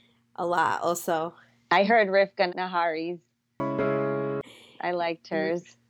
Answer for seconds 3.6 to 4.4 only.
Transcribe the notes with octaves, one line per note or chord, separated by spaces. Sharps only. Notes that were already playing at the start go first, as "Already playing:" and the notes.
Already playing: C#3 G#3 C#4 E4 B5 C#6
C#3 G#3 C#4 E4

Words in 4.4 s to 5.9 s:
I liked hers.